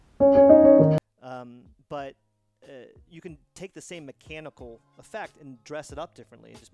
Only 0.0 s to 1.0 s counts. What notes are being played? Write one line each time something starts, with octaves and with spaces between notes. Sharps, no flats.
C#4 C#5
C#4 C#5
D#4 D#5
C#4 C#5
D#3 D#4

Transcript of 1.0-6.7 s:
Um, but uh, you can take the same mechanical effect and dress it up differently and just